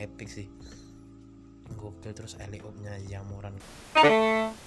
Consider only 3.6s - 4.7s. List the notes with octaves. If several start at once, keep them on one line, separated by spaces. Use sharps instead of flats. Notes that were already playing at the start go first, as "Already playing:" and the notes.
D#4
D3
A3